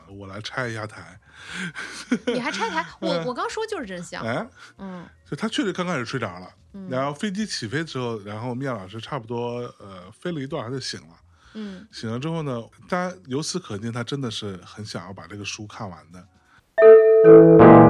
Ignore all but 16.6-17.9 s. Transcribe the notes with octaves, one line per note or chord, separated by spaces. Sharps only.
A4 E5
E3 A4 C#5
A#2 E3 G#3 G4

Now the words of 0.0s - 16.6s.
我来拆一下台。你还拆台？我我刚说就是真相，哎，嗯就他确实刚开始睡着了，然后飞机起飞之后，然后米娅老师差不多呃飞了一段，他就醒了。嗯醒了之后呢，当然由此可见，他真的是很想要把这个书看完的，